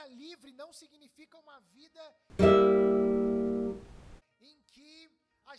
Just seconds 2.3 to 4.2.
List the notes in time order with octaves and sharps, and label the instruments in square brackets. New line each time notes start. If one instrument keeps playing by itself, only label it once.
[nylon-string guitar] G3 A#3 E4 E5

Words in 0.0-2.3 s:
livre não significa uma vida